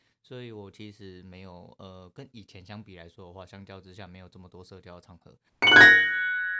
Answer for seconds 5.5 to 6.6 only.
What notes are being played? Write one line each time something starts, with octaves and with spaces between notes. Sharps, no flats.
F#6 G#6 A#6 C#7 F#7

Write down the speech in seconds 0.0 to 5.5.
所以我其实没有呃，跟以前相比来说的话，相较之下没有这么多社交场合